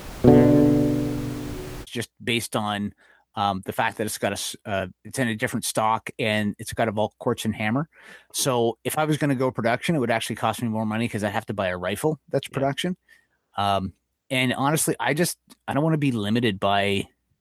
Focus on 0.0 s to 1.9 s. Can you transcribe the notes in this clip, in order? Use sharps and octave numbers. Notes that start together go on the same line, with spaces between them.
B2 D3